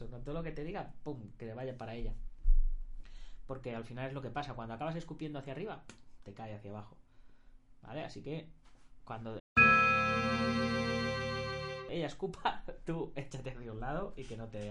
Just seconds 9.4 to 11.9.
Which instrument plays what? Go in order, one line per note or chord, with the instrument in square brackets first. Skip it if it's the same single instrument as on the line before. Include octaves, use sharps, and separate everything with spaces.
[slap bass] D1 A3 [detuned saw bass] A#3 [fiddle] G4 C5 [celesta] E6 G#6 D#7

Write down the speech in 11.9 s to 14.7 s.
ella escupa, tú échate de un lado y que no te dé